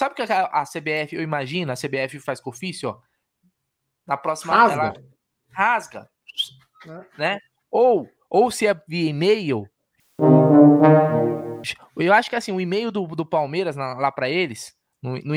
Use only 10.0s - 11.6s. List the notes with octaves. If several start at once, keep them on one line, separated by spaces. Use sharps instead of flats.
C3 D#3
D3
D#3
A#2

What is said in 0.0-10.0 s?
Sabe o que a CBF, eu imagino, a CBF faz com ofício, ó. Na próxima rasga. Ela rasga, é. né? Ou ou se é via e-mail,